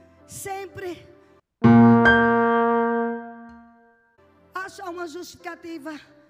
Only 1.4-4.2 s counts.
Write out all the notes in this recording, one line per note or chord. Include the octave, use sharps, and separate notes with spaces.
A#2 A#3
G6